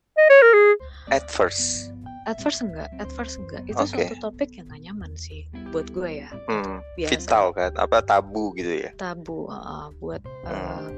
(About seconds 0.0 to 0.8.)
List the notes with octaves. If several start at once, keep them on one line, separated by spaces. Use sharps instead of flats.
D#5
C#5
A#4
G#4